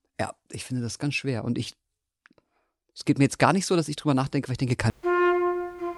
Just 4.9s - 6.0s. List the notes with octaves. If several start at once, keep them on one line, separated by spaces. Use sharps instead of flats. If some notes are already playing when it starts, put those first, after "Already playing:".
F4
F4